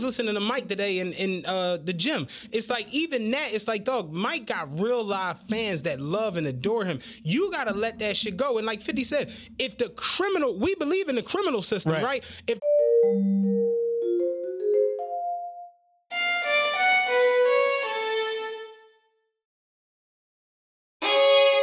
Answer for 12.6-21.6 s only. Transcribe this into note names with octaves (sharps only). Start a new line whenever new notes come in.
D5
A#4
G3
A#4
F4
C5
F#4
G#4
C5
F5
F5
D5
F#5
B4
C#5
A4
G#4 C#5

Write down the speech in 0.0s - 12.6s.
listening to Mike today in in uh, the gym. It's like even that, it's like dog. Mike got real live fans that love and adore him. You gotta let that shit go. And like Fifty said, if the criminal, we believe in the criminal system, Right. right? If